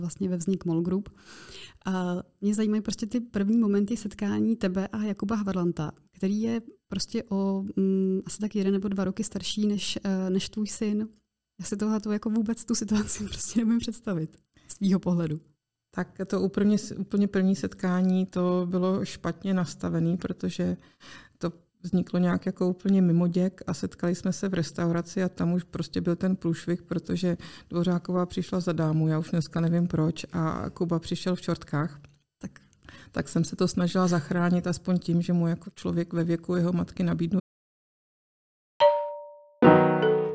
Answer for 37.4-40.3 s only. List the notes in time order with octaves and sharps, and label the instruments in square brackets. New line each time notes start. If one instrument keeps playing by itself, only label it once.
[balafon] D5 A#5
[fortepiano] D#3 F#3 B3
[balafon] A4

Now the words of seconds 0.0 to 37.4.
vlastně ve vznik Mall Group. A mě zajímají prostě ty první momenty setkání tebe a Jakuba Havadlanta, který je prostě o um, asi tak jeden nebo dva roky starší než, uh, než tvůj syn. Já si tohle jako vůbec tu situaci prostě nemůžu představit z svýho pohledu. Tak to úplně, úplně první setkání to bylo špatně nastavené, protože to vzniklo nějak jako úplně mimoděk a setkali jsme se v restauraci a tam už prostě byl ten průšvih, protože Dvořáková přišla za dámu, já už dneska nevím proč, a Kuba přišel v čortkách tak jsem se to snažila zachránit aspoň tím, že mu jako člověk ve věku jeho matky nabídnu